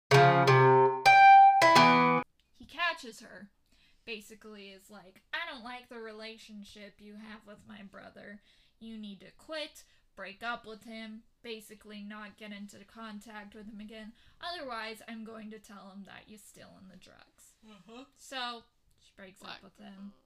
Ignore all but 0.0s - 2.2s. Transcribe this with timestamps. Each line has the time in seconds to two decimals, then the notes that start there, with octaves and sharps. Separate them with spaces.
0.11 C#3 F3
0.47 C3
1.06 G5
1.62 E4
1.75 E3 B3